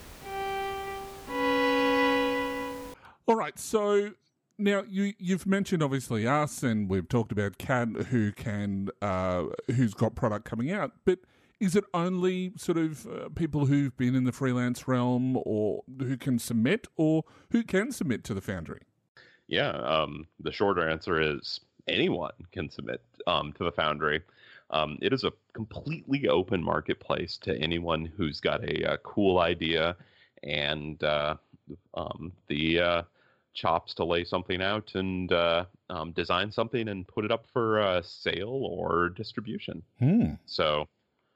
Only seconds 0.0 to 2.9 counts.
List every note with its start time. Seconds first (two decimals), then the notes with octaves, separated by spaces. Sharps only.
0.25 G4
1.30 C#4 B4